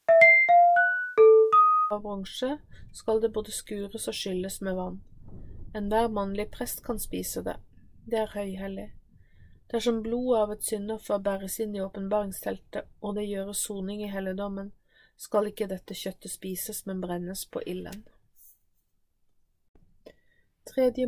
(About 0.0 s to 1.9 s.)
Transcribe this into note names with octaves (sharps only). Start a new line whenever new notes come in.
E5
C7
F5
F#6
A4
D#6